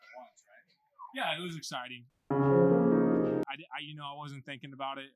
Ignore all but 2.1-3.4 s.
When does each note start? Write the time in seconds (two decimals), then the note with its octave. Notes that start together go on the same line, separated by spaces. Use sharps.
2.30 C#3
2.51 F3
2.71 A#3
2.92 D#4
3.12 C3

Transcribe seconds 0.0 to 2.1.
the ones, right? Yeah, it was exciting.